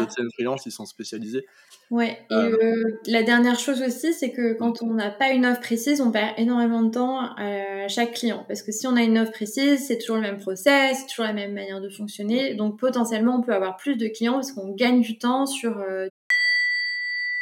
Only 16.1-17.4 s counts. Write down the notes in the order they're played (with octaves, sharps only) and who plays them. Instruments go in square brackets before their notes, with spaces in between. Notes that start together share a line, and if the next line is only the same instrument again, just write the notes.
[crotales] B6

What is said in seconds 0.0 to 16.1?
Les freelance, ils sont spécialisés. Ouais. Et euh. Euh, la dernière chose aussi, c'est que quand on n'a pas une offre précise, on perd énormément de temps à chaque client. Parce que si on a une offre précise, c'est toujours le même process, c'est toujours la même manière de fonctionner. Donc potentiellement, on peut avoir plus de clients parce qu'on gagne du temps sur euh,